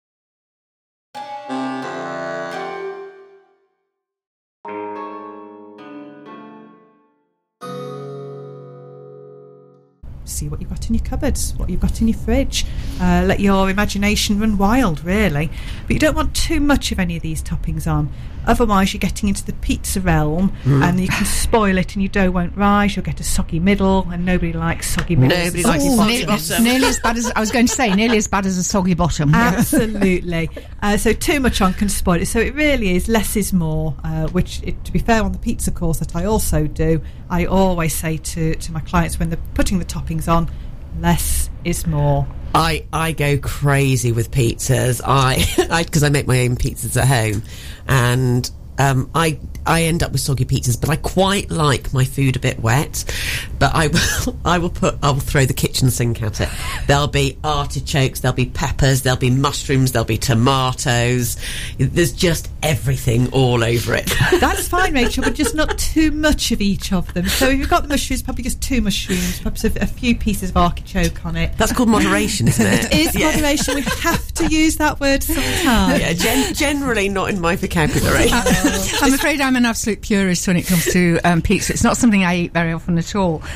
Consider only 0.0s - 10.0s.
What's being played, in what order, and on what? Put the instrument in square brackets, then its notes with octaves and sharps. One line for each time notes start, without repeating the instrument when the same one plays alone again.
[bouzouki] C#4 D4
[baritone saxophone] C3
[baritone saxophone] F2 [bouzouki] D3 E5
[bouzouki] F4 G4 F#5
[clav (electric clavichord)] G#2 G#3 [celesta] A#5
[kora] A3 A4 C#5
D3 B3
F3 A3
[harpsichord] C#3 F#3 B3 D#6